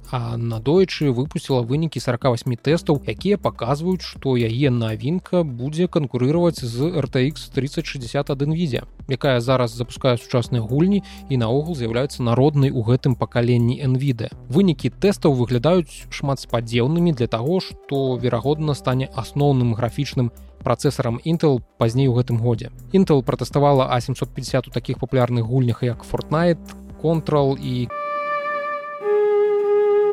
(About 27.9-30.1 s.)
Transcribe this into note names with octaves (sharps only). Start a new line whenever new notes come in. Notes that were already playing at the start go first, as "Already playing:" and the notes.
Already playing: D5
G#4
G#4